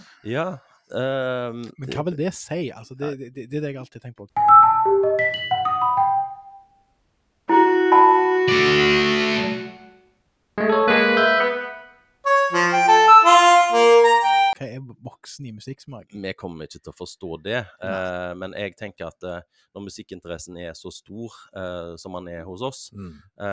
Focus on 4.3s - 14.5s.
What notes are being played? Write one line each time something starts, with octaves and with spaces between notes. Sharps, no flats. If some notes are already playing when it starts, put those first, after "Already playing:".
G#5
E6
A5
G4
D#5
B6
F#7
F#5
D#6
B5
G5
E4 F#4
F#5 A5 B5
A3 D5
G#3 A3
A4 C#5
G#3 A#3 B4
E5 G6
B3
C#5
F3
G5
A4
E6
F4
A#3
A#5
G5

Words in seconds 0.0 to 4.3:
Ja. Ehm, Men hva vil det si? Altså, det, det, det er det jeg alltid tenker på.